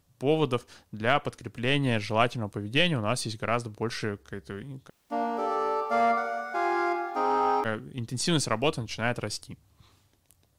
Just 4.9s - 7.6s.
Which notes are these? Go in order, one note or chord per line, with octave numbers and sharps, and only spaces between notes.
A#3 D4
G4 A4 D5
A#3 D5 F5
F#5
F4 G4 F5 G#5
C4 D#4 G#4 G5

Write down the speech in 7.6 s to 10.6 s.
интенсивность работы начинает расти.